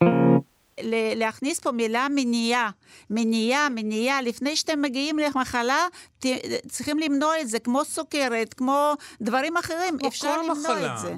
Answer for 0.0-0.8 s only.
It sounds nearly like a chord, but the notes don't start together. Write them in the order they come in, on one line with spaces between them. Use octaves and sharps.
F3 A#3 C#3